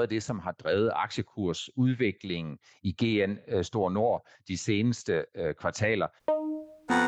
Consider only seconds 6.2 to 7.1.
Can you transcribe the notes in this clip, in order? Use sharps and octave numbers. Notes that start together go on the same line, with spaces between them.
D#4
F2 B3 B4 F#5 A#5